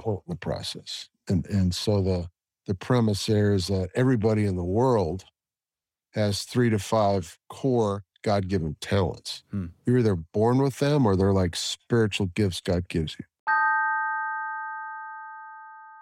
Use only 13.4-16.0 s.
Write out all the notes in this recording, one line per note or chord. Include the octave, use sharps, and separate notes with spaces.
A5 D#6 G6 A#6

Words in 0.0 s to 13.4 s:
point in the process. And and so the the premise there is that everybody in the world has 3 to 5 core God-given talents. Hmm. You're either born with them or they're like spiritual gifts God gives you.